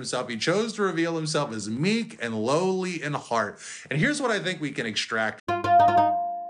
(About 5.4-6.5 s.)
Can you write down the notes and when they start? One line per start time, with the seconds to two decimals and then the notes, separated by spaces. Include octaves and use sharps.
5.48 F4
5.64 F4
5.79 D#4
5.88 F4
5.97 D#4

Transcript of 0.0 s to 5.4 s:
himself, he chose to reveal himself as meek and lowly in heart. And here's what I think we can extract